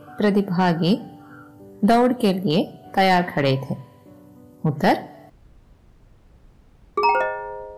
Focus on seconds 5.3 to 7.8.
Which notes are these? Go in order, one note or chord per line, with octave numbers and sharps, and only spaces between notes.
G#4
A#5
G5
C5
D#5